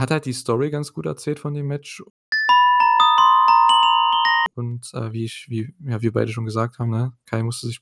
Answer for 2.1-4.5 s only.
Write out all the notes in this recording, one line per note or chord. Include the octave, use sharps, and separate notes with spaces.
A6
B5
A#5
D#6
C6
A#5
F#7
F7
G7
A#6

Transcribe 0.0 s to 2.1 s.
Hat halt die Story ganz gut erzählt von dem Match.